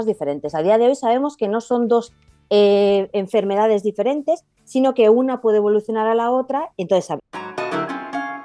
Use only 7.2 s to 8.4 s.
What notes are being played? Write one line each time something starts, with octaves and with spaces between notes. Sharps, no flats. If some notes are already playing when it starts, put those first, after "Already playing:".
G#2 F#3 A#5
B2 F4 F#4 D#5 A5
D3 F#3 A#3 E4 G4 A#4
C4 C#4 F4
C#4 F5